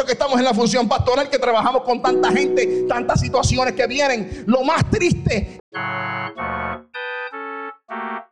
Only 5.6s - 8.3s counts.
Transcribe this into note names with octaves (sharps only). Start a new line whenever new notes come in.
A2 C#3 F#3 C#5 C6 F#6
D#2 B2 F3 A3 F#4 C#6
B4 G5 A5 D#6 G6
C#4 A4
A3 A#3 F#4 G4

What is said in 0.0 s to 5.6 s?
que estamos en la función pastoral, que trabajamos con tanta gente, tantas situaciones que vienen, lo más triste